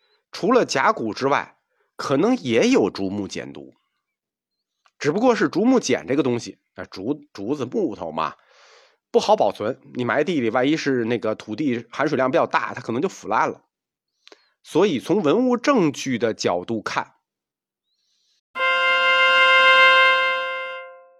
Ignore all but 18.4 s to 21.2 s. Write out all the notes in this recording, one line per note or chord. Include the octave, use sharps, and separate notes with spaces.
C5 F5